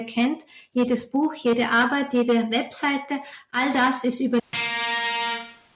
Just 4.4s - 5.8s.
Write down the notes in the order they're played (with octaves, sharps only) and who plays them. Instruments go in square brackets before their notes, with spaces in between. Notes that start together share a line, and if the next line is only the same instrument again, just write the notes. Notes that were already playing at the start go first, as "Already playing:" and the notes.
[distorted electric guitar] A#3